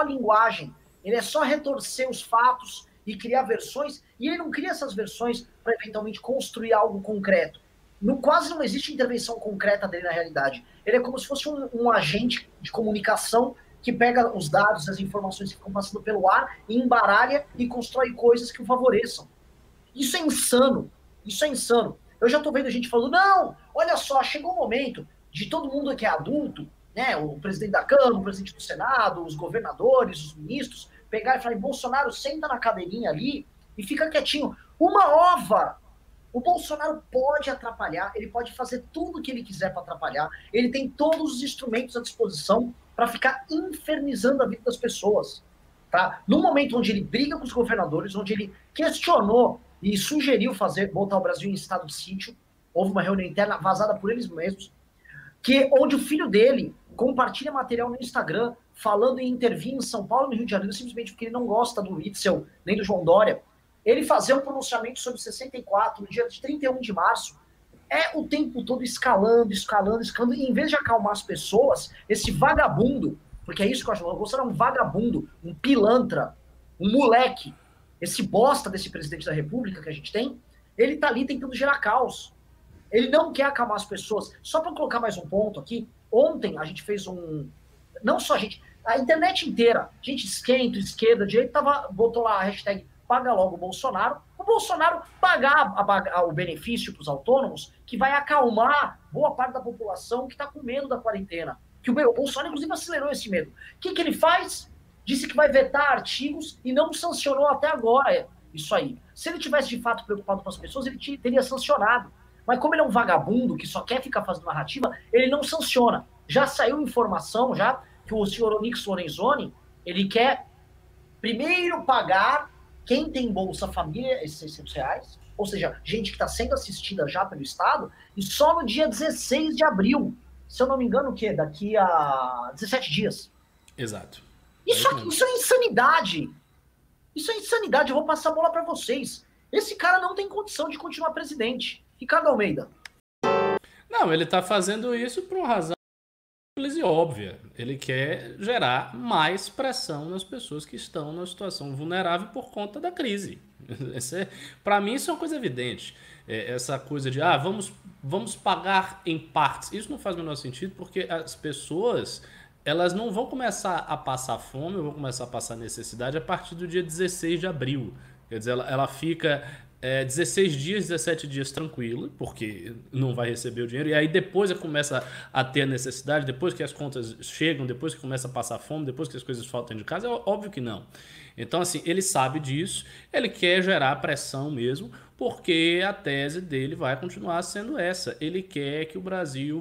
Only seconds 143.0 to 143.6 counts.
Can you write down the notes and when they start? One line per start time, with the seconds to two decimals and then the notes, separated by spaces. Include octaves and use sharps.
143.23 G#2 D#3 F#3 G4 A4